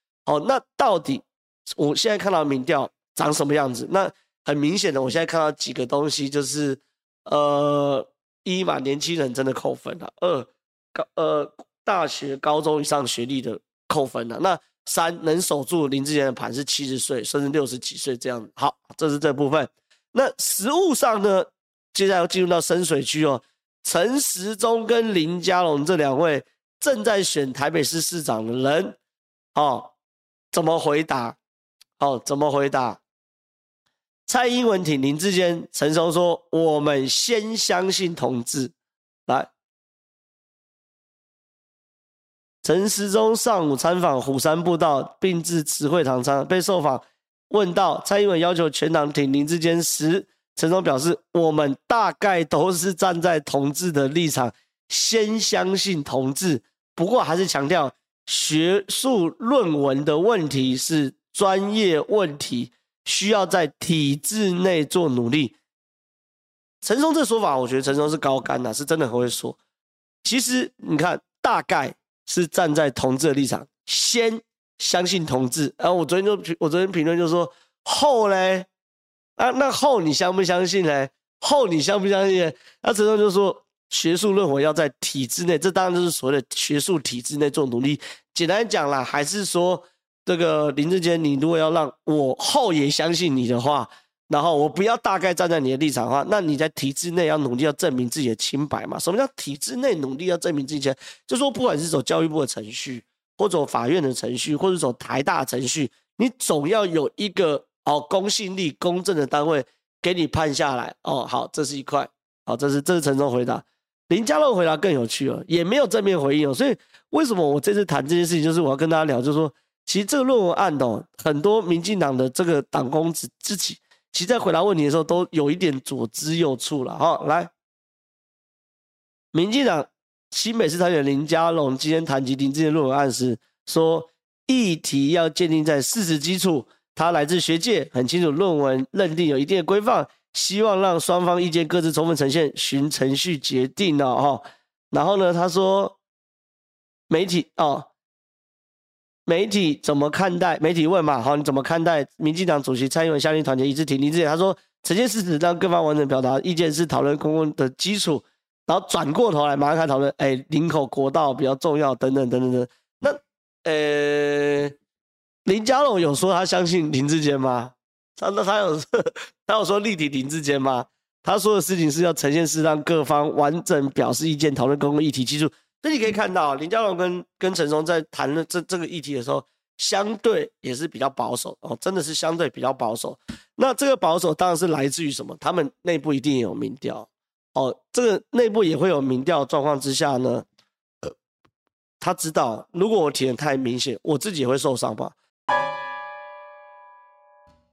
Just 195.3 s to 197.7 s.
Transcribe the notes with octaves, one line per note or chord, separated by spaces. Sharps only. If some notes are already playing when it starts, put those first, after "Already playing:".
C#5 D5 G#5 B5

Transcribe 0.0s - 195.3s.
哦，那到底我现在看到民调长什么样子？那很明显的，我现在看到几个东西，就是呃，一嘛，年轻人真的扣分了；二，呃，大学、高中以上学历的扣分了。那三能守住林志坚的盘是七十岁甚至六十几岁这样。好，这是这部分。那实务上呢？接下来要进入到深水区哦。陈时中跟林佳龙这两位正在选台北市市长的人，哦，怎么回答？哦，怎么回答？蔡英文挺林志坚，陈松说：“我们先相信同志。”来。陈时中上午参访虎山步道，并至慈惠堂参被受访问到蔡英文要求全党挺林智坚时，陈松表示：“我们大概都是站在同志的立场，先相信同志。不过还是强调，学术论文的问题是专业问题，需要在体制内做努力。”陈松这说法，我觉得陈松是高干呐，是真的很会说。其实你看，大概。是站在同志的立场，先相信同志。然后我昨天就我昨天评论就说后嘞，啊，那后你相不相信嘞？后你相不相信？那陈总就说学术论文要在体制内，这当然就是所谓的学术体制内做努力。简单讲啦，还是说这个林志坚，你如果要让我后也相信你的话。然后我不要大概站在你的立场的话，那你在体制内要努力要证明自己的清白嘛？什么叫体制内努力要证明自己？就说不管是走教育部的程序，或走法院的程序，或者走台大程序，你总要有一个哦公信力、公正的单位给你判下来哦。好，这是一块，好，这是这是陈忠回答。林佳龙回答更有趣了，也没有正面回应哦。所以为什么我这次谈这件事情，就是我要跟大家聊，就是说，其实这个论文案哦，很多民进党的这个党公子自己。其实，在回答问题的时候，都有一点左支右絀了哈。来，民进党新北市参选林佳龙今天谈及林志坚论文案时，说议题要建立在事实基础。他来自学界，很清楚论文认定有一定的规范，希望让双方意见各自充分呈现，循程序决定了哈。然后呢，他说媒体哦。媒体怎么看待？媒体问嘛，好，你怎么看待民进党主席蔡英文下令团结一致挺林智坚？他说，呈现事实，让各方完整表达意见是讨论公共的基础。然后转过头来，马上开始讨论，哎、欸，林口国道比较重要，等等等等等。那，呃、林佳龙有说他相信林志坚吗？他那他有他有说力挺林志坚吗？他说的事情是要呈现是让各方完整表示意见，讨论公共议题基础。所以你可以看到，林佳龙跟跟陈松在谈论这这个议题的时候，相对也是比较保守哦，真的是相对比较保守。那这个保守当然是来自于什么？他们内部一定也有民调哦，这个内部也会有民调状况之下呢，呃，他知道如果我提的太明显，我自己也会受伤吧，